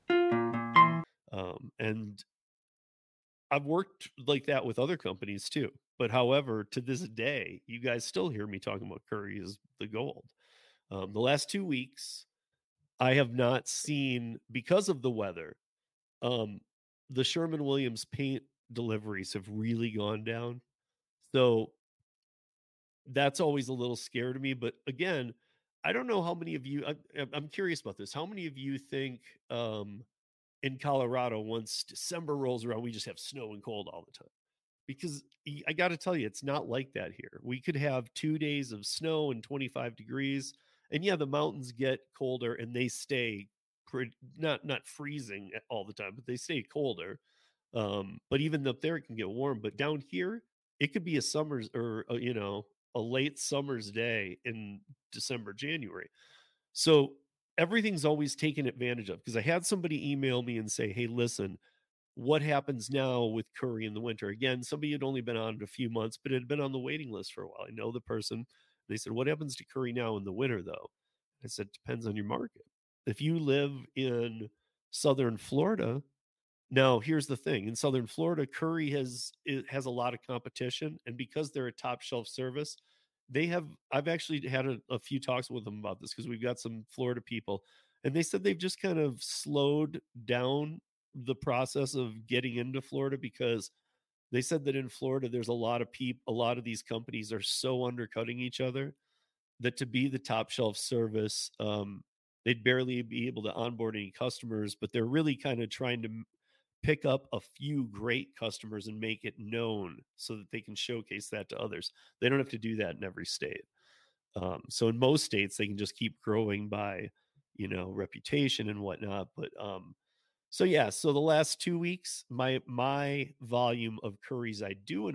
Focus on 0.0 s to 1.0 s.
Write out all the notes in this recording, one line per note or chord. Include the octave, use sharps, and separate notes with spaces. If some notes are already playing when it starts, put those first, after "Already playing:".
F4
A#2
A#2
E3 C6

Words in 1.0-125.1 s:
um, and I've worked like that with other companies too. But however, to this day, you guys still hear me talking about Curri is the gold. Um, the last two weeks, I have not seen because of the weather. Um, the Sherman Williams paint deliveries have really gone down. So that's always a little scary to me. But again, I don't know how many of you. I, I'm curious about this. How many of you think um, in Colorado, once December rolls around, we just have snow and cold all the time? Because I got to tell you, it's not like that here. We could have two days of snow and 25 degrees, and yeah, the mountains get colder and they stay pretty not not freezing all the time, but they stay colder. Um, but even up there, it can get warm. But down here, it could be a summer's or uh, you know a late summer's day in December, January. So everything's always taken advantage of because I had somebody email me and say, "Hey, listen." What happens now with Curri in the winter? Again, somebody had only been on a few months, but had been on the waiting list for a while. I know the person. They said, What happens to Curri now in the winter, though? I said, Depends on your market. If you live in southern Florida, now here's the thing in southern Florida, Curri has has a lot of competition. And because they're a top shelf service, they have I've actually had a, a few talks with them about this because we've got some Florida people, and they said they've just kind of slowed down the process of getting into Florida because they said that in Florida there's a lot of people a lot of these companies are so undercutting each other that to be the top shelf service um, they'd barely be able to onboard any customers but they're really kind of trying to pick up a few great customers and make it known so that they can showcase that to others they don't have to do that in every state um, so in most states they can just keep growing by you know reputation and whatnot but um, so yeah, so the last two weeks, my my volume of Curris I do in